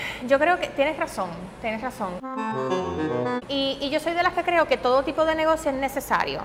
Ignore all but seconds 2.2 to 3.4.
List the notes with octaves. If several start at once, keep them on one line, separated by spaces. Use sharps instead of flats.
C4
A3
C3
F#3
F2
D#3
B2
B3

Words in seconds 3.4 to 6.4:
Y, y yo soy de las que creo que todo tipo de negocio es necesario.